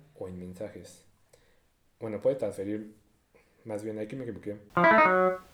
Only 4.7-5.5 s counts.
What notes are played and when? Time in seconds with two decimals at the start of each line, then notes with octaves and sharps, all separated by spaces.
4.77 F3
4.84 E4
4.91 A3
4.98 D#4
5.05 F#3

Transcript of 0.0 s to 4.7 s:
o en mensajes. Bueno, puede transferir, más bien aquí me equivoqué,